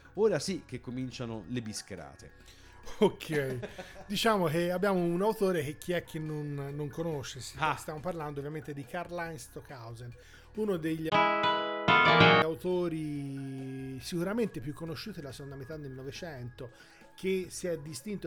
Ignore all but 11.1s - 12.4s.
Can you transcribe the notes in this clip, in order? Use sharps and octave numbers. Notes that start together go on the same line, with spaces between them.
G#3 E4
B4
B3 F4 A4
E3 A#3 E4 D5
A#2 F#3 D#4 F#4 G#4 G5